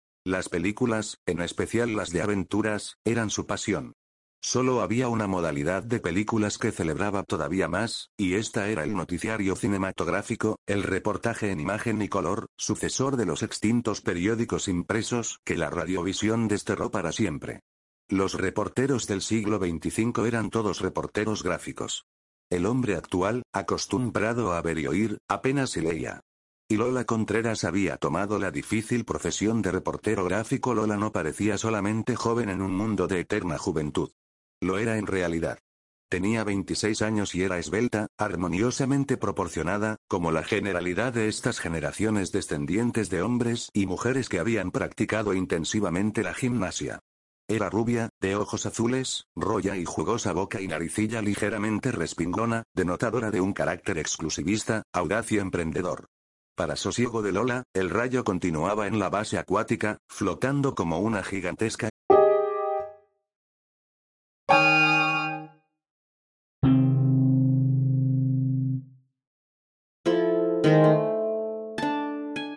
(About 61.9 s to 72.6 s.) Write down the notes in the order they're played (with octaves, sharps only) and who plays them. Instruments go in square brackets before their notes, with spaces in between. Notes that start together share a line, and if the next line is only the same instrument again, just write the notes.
[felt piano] G4 G#4 D#5
[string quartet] D#3 D#6 F6 [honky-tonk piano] C#5 G5 G#5
[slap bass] C3 D#3 C4
[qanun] F3 E4 A4
D#3 G#3 A#4 C5
A3
D4 A5
G#5